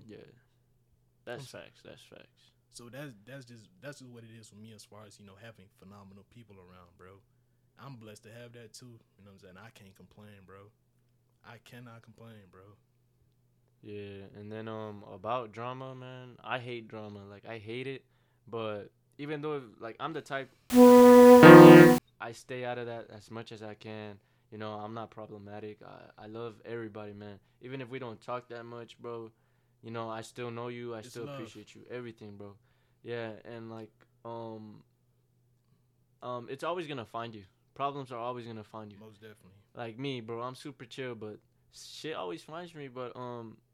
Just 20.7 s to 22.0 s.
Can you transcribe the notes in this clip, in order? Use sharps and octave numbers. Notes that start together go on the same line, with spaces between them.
B3
D#3 F3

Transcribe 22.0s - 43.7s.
I stay out of that as much as I can. You know, I'm not problematic. I I love everybody, man. Even if we don't talk that much, bro. You know, I still know you. I It's still love. appreciate you. Everything, bro. Yeah, and like um um it's always going to find you. Problems are always going to find you Most definitely. like me, bro. I'm super chill, but shit always finds me. But um,